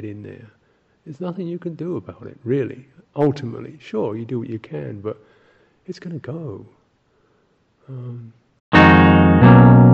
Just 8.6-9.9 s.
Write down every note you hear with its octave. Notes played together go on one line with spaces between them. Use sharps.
F2 D#3 G#3 D#4 F#4
B2 F#3 A#3 C#4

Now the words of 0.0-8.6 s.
in there. There's nothing you can do about it, really. Ultimately, sure, you do what you can, but it's going to go. Um,